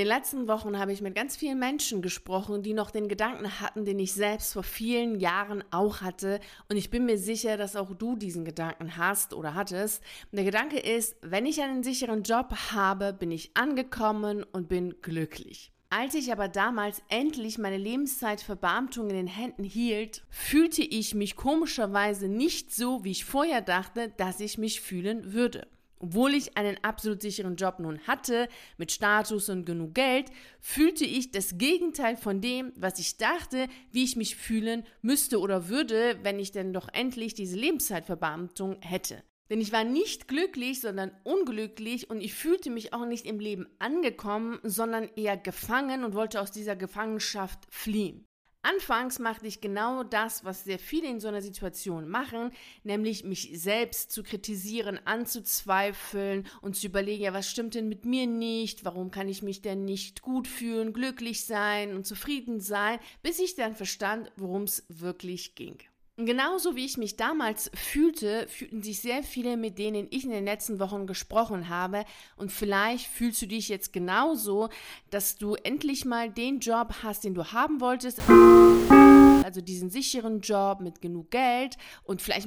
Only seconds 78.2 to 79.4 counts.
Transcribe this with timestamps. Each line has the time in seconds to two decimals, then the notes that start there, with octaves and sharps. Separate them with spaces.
78.29 A#3 F4 G#4
78.90 C#4 G4